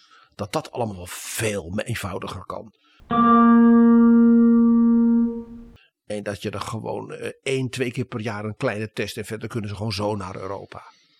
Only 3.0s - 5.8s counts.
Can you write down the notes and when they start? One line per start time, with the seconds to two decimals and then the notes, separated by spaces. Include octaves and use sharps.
3.11 A#3 D6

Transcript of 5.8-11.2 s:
En dat je er gewoon uh, één, twee keer per jaar een kleine test en verder kunnen ze gewoon zo naar Europa.